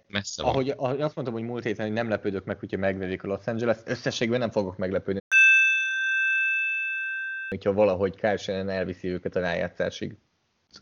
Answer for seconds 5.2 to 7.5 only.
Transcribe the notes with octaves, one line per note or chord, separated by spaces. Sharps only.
G6 E7